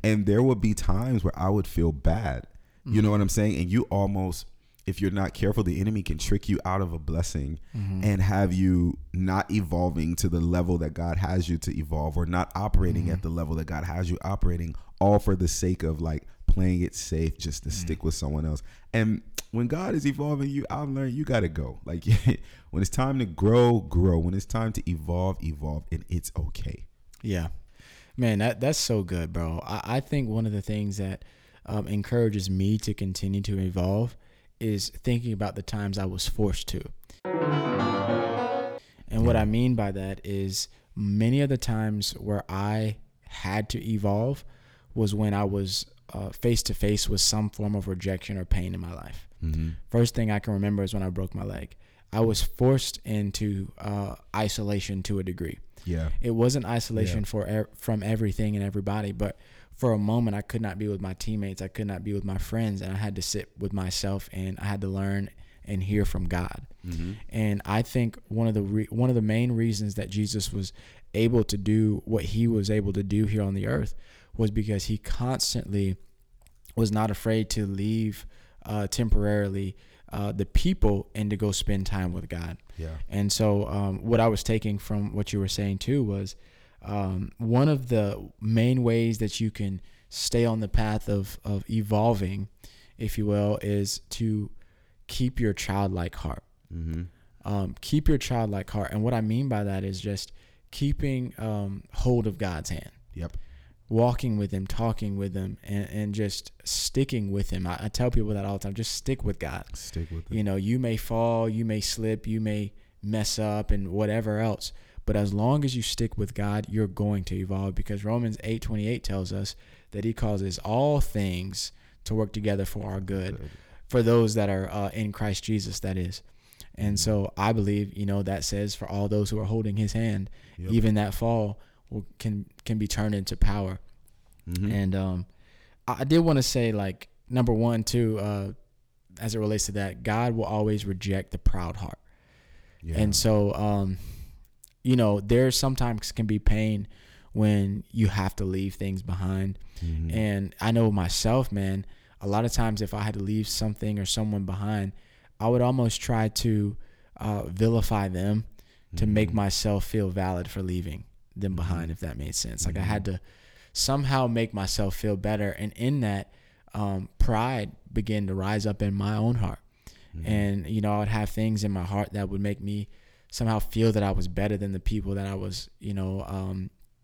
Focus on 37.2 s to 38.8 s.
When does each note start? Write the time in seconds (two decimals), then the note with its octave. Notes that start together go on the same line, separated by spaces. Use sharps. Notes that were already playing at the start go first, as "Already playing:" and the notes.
37.25 F#3
37.33 E3
37.41 D3
37.51 C#3 E4
37.65 B2
37.72 G2
37.79 A#2 D4
37.93 G2
38.08 A#2 C#4
38.21 A#3
38.36 B3
38.50 C#4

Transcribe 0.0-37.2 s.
And there would be times where I would feel bad. You mm. know what I'm saying? And you almost, if you're not careful, the enemy can trick you out of a blessing mm-hmm. and have you not evolving to the level that God has you to evolve or not operating at mm-hmm. the level that God has you operating, all for the sake of like playing it safe just to mm-hmm. stick with someone else. And when God is evolving you, I've learned you got to go. Like when it's time to grow, grow. When it's time to evolve, evolve. And it's okay. Yeah, man, that that's so good, bro. I, I think one of the things that um, encourages me to continue to evolve is thinking about the times I was forced to,